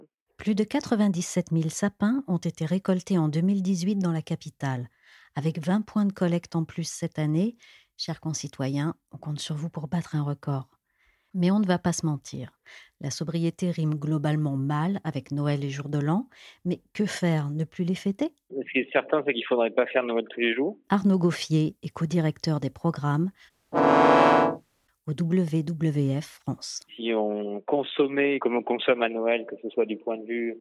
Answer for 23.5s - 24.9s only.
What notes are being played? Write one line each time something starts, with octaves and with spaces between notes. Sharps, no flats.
F#2 A#2 D3 E3 B3 C#4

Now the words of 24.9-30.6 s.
au WWF France. Si on consommait comme on consomme à Noël, que ce soit du point de vue